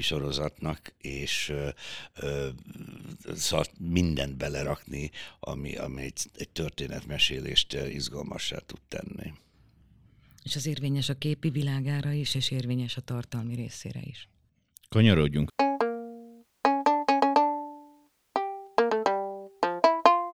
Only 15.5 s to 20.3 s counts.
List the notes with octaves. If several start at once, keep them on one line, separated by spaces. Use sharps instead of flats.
C#4
A#3
C#4
D4
C#4
C#4
D4
G4
A#3
A3
G3
F3
E4
F4